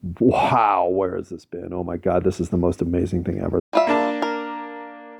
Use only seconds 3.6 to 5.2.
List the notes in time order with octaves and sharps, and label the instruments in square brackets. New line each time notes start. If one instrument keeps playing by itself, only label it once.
[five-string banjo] G3 F4 E5
[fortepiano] A#3 D4 A5
[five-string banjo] A#4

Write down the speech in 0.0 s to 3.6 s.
wow, where has this been? Oh my God, this is the most amazing thing ever.